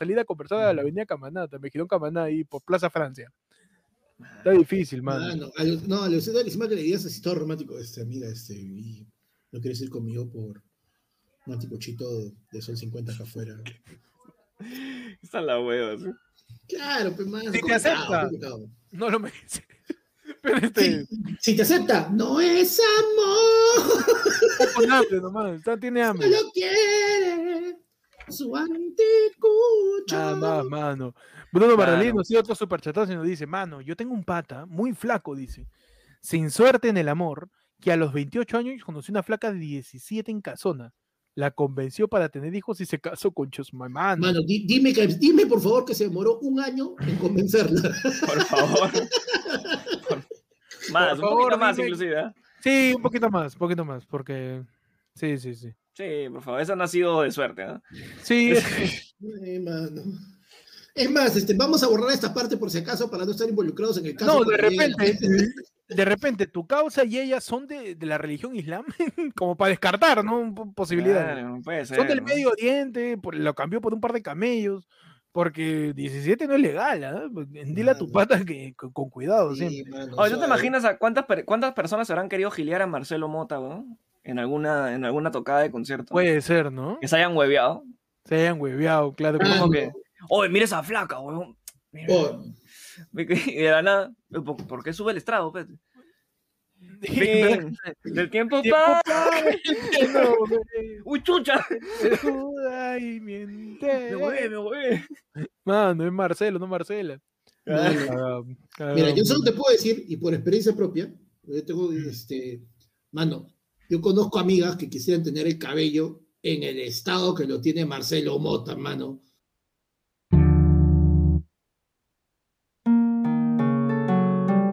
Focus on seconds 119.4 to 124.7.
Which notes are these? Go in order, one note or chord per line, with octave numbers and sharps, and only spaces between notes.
D#2 D3 F3
A#3
D#3
C#3
A4
F#3
G3